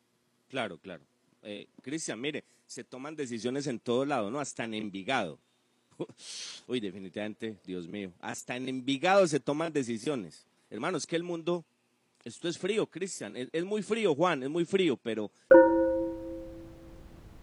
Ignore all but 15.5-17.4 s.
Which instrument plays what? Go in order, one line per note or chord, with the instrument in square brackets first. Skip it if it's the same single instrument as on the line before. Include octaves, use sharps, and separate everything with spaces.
[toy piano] E4 C5